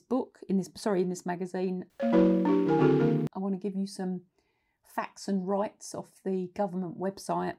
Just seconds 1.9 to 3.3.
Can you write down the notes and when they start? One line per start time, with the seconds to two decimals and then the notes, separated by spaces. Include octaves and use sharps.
2.00 A#3 C#5
2.12 F#3 E4 F#4 B4 C#5
2.45 D4 G4
2.66 D#3 E4 A#4 G#5
2.79 D3 C4 E4 F#4 G#4 A4
3.00 D#3 A#3 D4 A#4